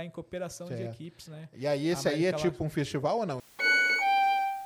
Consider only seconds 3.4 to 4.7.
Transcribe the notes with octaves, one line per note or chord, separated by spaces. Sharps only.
F#6 C#7
G5